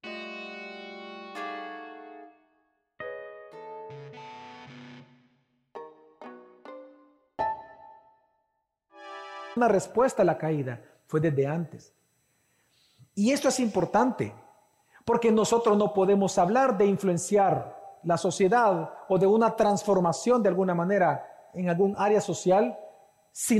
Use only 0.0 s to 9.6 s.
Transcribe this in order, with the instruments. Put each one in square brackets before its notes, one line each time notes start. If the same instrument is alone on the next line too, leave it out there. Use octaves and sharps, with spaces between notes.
[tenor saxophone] G3 [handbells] A3 F4 D#5 [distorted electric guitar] F#4
[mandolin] A3 G#4 D6 [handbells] D#4 F5 A6
[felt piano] G#4 B4 C#5 [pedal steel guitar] D#5
[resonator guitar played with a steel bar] E2 A4
[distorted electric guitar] C#3
B3 A5
C#3 B3
[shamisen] D#3 A#4
F#3 B3 D#4
D4 C5
[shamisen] D#5 E5 G#5 [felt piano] A5
[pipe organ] E4 G4 D5 G#5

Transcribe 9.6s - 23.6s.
una respuesta a la caída, fue desde antes. Y esto es importante, porque nosotros no podemos hablar de influenciar la sociedad o de una transformación de alguna manera en algún área social si